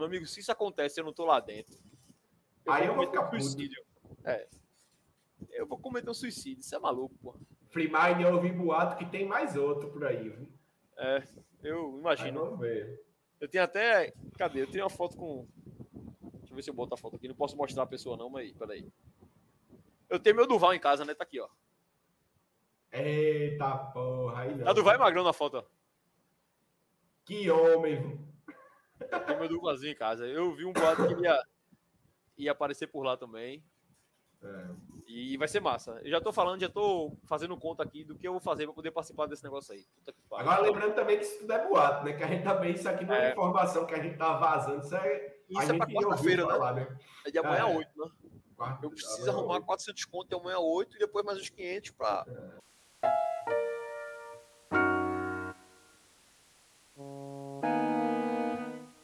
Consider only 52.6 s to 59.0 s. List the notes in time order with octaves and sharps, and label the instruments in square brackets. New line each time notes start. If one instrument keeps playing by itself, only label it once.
[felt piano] E5 F5 G#5
A#4 D5
F#2 D#4 F#4 F6 C#7
[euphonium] C#3
[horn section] D#3 B3 [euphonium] A#3 [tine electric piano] D#4 F5 G#5